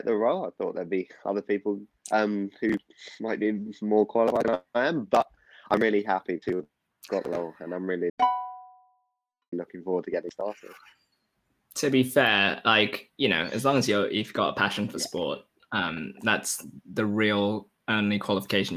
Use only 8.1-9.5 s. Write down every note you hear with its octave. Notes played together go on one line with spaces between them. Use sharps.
F#5 B5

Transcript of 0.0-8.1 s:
the role. I thought there'd be other people um, who might be more qualified than I am, but I'm really happy to have got the role and I'm really